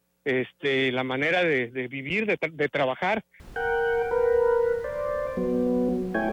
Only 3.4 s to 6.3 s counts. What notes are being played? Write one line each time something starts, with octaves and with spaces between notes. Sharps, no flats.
A#4 F#5 G5
A#4 B4
C5 D5
F#3 B3
A3 E4 C#5 G5 G#5